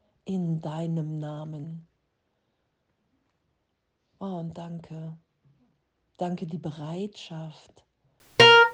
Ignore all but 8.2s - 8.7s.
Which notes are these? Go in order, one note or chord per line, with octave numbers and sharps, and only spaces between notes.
A#4